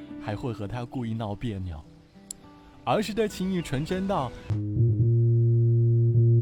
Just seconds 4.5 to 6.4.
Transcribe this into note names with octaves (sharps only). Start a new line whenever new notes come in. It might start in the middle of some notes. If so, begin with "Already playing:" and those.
Already playing: G#2
A#2
G#2
A#2
A#2